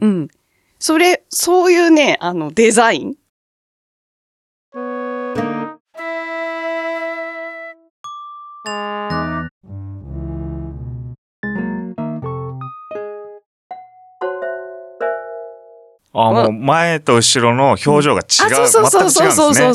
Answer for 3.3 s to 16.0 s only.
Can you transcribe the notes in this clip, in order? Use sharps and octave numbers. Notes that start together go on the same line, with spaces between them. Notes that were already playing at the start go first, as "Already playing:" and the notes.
B3 C#5
D3 A#3 D#4
E4 E5
D6
G#3 A6 F7
E2 D#4 E5 D6 F#6 A#6
G2
C#2 E3
B2
C2 G#3 A6
F#3 A#3
D#3 A#3 E5
F2 C3 A4 C#6
D#6
G#4 D#5
F#5
F#4 C5 C#5 F#5 A5 C6
C5 E5
A#4 C5 D5 E5 G#5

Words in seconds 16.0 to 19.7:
あ、もう前と後ろの表情が違う。あ、そうそうそうそうそうそう。